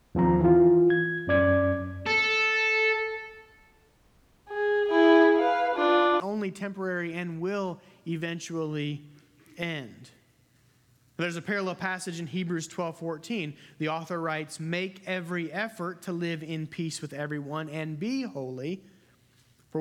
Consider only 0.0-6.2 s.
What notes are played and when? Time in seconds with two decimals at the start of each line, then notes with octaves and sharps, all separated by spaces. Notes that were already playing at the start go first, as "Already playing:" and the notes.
0.15 D#2 F3 C4 A#5
0.40 E3 F4
0.90 G#6
1.27 F#2 C#4 D5 G#6
2.07 A4
4.49 G#4
4.89 E4 G#4
5.37 B4 F5
5.75 D4 F4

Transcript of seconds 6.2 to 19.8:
only temporary and will eventually end. There's a parallel passage in Hebrews 12 14. The author writes, Make every effort to live in peace with everyone and be holy, for